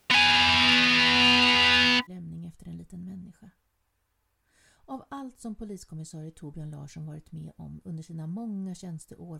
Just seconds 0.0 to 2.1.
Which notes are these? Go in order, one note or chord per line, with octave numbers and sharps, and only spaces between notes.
B3 G#5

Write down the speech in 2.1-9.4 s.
lämning efter en liten människa. Av allt som poliskommissarie Torbjörn Larsson varit med om under sina många tjänsteår